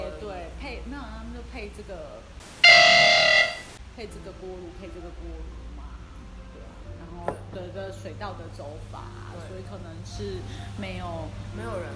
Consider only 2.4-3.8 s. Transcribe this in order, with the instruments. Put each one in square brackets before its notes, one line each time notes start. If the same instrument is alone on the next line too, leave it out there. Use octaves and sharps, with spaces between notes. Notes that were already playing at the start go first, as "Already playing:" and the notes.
[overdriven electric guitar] E5 F5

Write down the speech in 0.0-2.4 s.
对配，没有他们就配这个